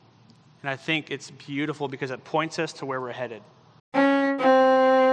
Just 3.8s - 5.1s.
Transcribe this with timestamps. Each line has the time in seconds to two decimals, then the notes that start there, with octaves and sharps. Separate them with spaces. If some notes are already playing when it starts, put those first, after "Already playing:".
3.94 C#4
4.39 C4